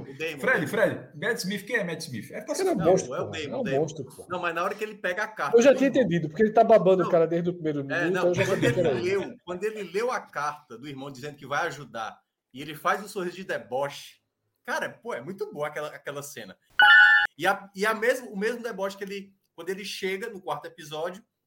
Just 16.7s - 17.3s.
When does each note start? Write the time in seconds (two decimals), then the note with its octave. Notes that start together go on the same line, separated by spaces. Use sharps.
16.79 F#6
16.82 G#5
16.85 G#6
16.87 F6
16.90 A6